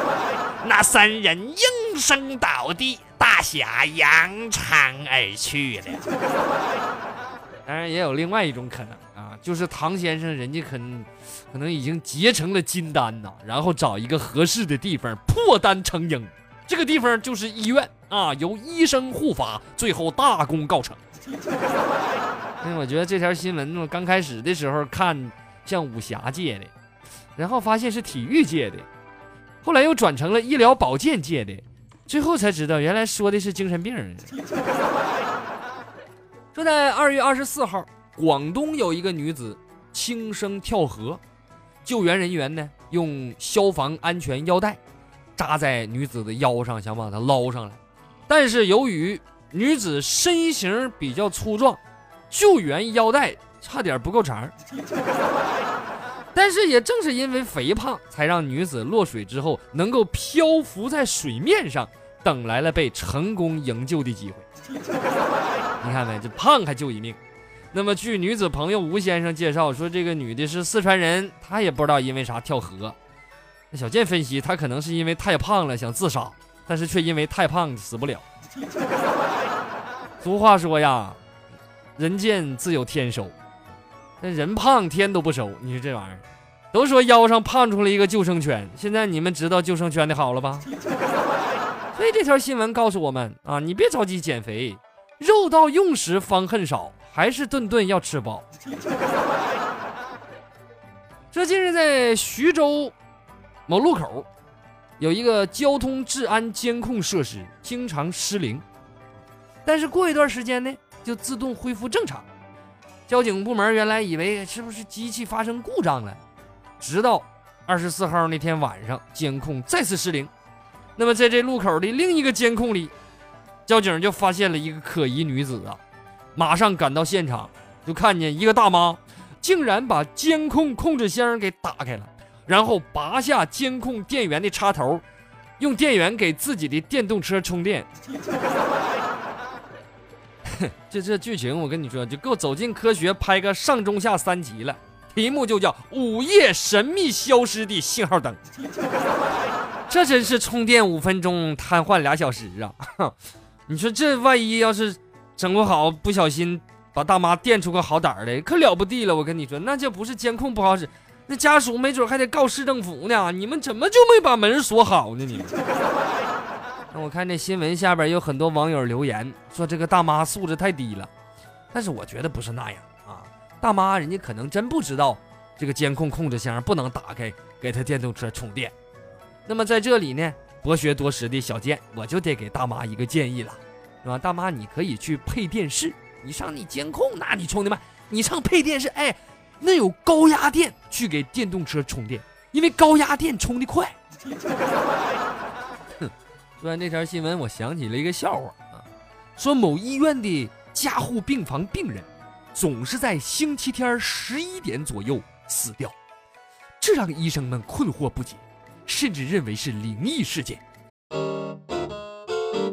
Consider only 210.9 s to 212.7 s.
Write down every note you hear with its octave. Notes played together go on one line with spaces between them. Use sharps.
D#3 G3 C#4
D2 G#2 C4 F4 B4 E5
G#3
F#4 A4 C5 F5 F#5
G3 A3 A#3 D4 E4